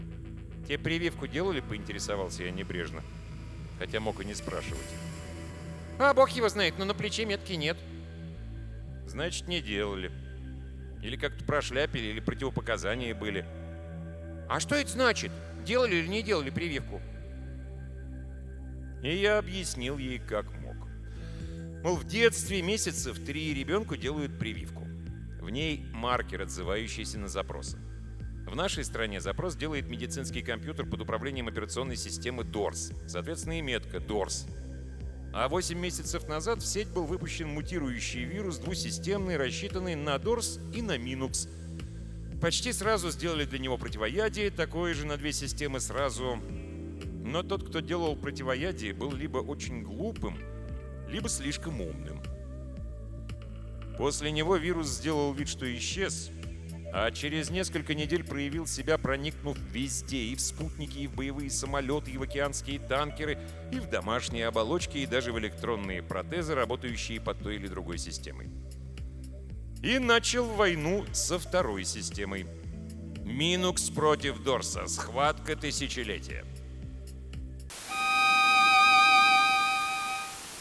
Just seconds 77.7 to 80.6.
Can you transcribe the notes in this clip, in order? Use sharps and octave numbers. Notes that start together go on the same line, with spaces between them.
G5 D#6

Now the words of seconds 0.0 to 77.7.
«Те прививку делали?»— поинтересовался я небрежно. Хотя мог и не спрашивать. «А, бог его знает, но на плече метки нет». «Значит, не делали. Или как-то прошляпили, или противопоказания были». «А что это значит? Делали или не делали прививку?» И я объяснил ей, как мог. Мол, в детстве месяцев три ребенку делают прививку. В ней маркер, отзывающийся на запросы. В нашей стране запрос делает медицинский компьютер под управлением операционной системы DORS, соответственно и метка DORS. А 8 месяцев назад в сеть был выпущен мутирующий вирус двусистемный, рассчитанный на DORS и на Minux. Почти сразу сделали для него противоядие, такое же на две системы сразу. Но тот, кто делал противоядие, был либо очень глупым, либо слишком умным. После него вирус сделал вид, что исчез, а через несколько недель проявил себя, проникнув везде, и в спутники, и в боевые самолеты, и в океанские танкеры, и в домашние оболочки, и даже в электронные протезы, работающие под той или другой системой. И начал войну со второй системой. Минукс против Дорса. Схватка тысячелетия.